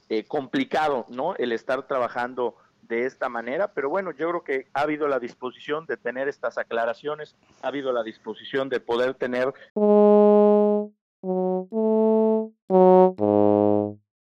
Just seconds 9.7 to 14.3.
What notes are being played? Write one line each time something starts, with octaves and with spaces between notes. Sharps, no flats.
G#3
F#3
A3
F#3
G#2